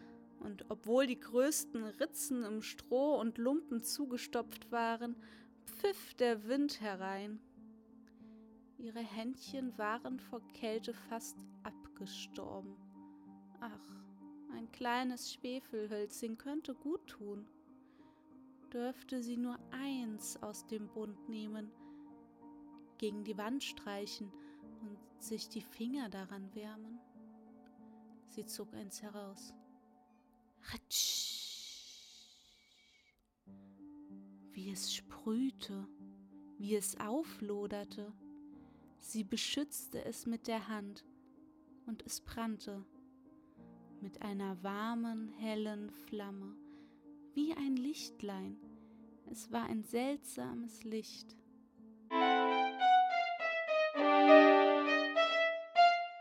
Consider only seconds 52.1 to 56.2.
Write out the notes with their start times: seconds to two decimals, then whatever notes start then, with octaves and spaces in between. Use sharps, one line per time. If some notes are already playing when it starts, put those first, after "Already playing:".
Already playing: C4 E4 A4
52.21 F#5
52.51 G5
52.80 F#5
53.10 F5
53.39 E5
53.68 D#5
53.98 D4 G4 D5
54.28 D#5
54.87 D#5
55.16 E5
55.76 F5